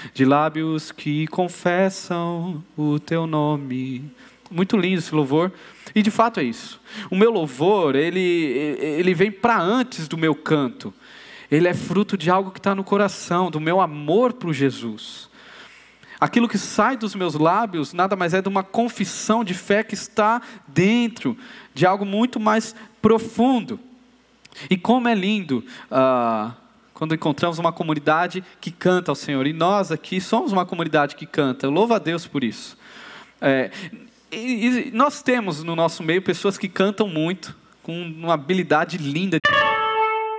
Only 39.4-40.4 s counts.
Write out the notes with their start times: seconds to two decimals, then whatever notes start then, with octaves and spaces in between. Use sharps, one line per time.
39.45 D5
39.53 C#5
39.61 A4